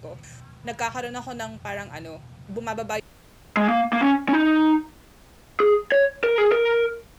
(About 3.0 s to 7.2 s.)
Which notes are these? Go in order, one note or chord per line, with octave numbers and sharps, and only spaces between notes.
G#3
A#3
A#3
C#4
C#4
D#4
G#4
C#5
A#4
G#4
A#4